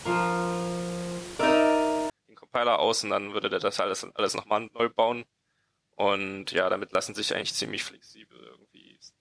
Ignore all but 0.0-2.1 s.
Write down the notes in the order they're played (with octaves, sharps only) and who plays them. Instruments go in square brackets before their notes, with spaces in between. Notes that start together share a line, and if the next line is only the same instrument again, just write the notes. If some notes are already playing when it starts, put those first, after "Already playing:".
[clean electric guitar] F3 F4 A#4
[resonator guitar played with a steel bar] D#4 A#4 [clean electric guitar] D5 E5